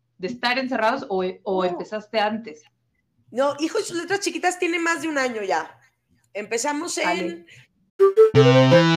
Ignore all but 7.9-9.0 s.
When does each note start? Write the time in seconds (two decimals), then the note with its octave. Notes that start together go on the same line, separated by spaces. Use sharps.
8.00 G4
8.17 A4
8.35 C3 A4
8.44 B4
8.53 C5
8.71 E3 C5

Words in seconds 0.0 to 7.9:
estar encerrados o, empezaste antes. No, hijo y sus letras chiquitas tiene más de un año ya. Empezamos en